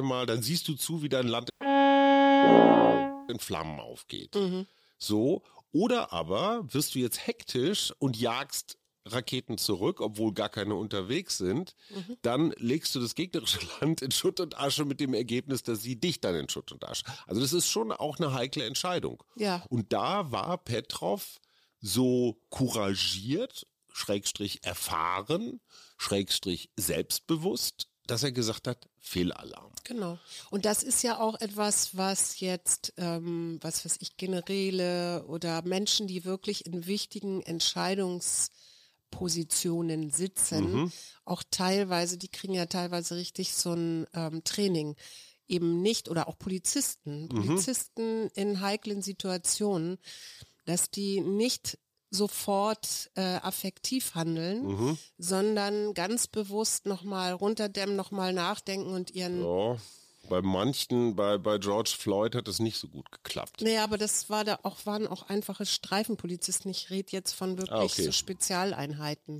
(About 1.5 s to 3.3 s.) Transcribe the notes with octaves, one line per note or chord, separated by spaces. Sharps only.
C#4
A#1